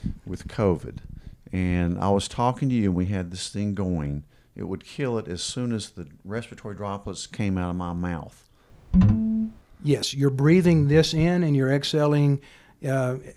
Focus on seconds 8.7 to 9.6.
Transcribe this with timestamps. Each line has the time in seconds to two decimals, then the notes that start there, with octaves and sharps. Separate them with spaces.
8.94 F#3
9.01 G#2
9.09 A3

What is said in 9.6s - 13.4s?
Yes, you're breathing this in and you're exhaling. Uh,